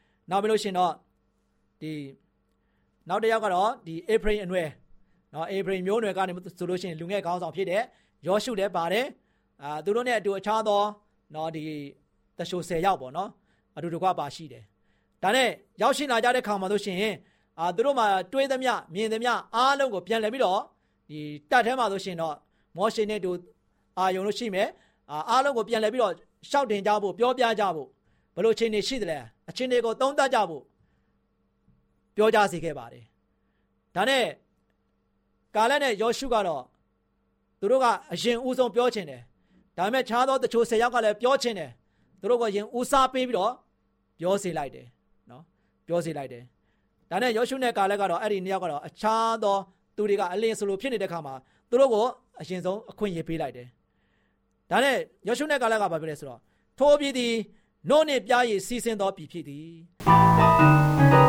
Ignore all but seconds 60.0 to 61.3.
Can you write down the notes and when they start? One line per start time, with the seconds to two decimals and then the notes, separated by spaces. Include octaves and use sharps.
60.06 A1 G4 B5 D6 A6
60.37 A#4 E5 A5 B5 D#6
60.59 D3 C4 D#4 F#6 E7
60.97 C#3 C#4 B6
61.11 D#4 G4 A#4 B4 D#5 A#5